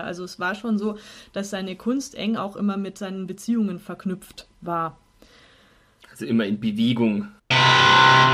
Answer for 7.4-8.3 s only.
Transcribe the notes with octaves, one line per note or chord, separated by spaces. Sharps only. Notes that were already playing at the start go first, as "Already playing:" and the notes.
C3 B4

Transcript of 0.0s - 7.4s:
Also es war schon so, dass seine Kunst eng auch immer mit seinen Beziehungen verknüpft war. Also immer in Bewegung.